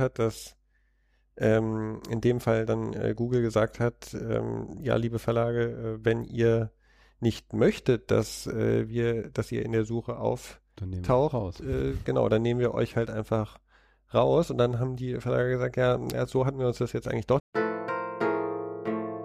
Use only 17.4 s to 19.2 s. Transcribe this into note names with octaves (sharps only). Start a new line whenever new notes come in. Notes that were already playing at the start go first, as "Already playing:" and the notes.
A2 F3 A3 A4 B4
A#4 C5
A2 F3 A3 G#4 A#4
A2 F3 A3